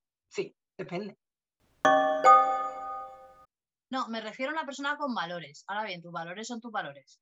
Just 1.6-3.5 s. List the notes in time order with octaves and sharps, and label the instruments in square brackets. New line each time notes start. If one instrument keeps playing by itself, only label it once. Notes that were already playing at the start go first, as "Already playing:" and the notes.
[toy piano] C#4 D#5 C#6 D6
C5 G5 D#6